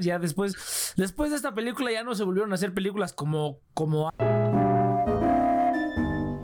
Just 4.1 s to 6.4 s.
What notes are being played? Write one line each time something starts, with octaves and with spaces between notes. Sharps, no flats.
A#2 G#3 G#4 E5
B2 G3 D4 F5
A1 G#4 D#5
C4 D4 E4 F5
D#4 A6
G1 D#4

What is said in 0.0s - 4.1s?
Ya después, después de esta película ya no se volvieron a hacer películas como, como